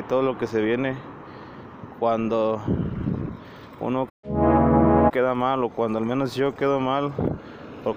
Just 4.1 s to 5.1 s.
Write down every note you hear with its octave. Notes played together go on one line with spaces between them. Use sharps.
D#2 C#3 E3 G#3
G#3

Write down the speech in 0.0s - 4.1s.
y todo lo que se viene cuando uno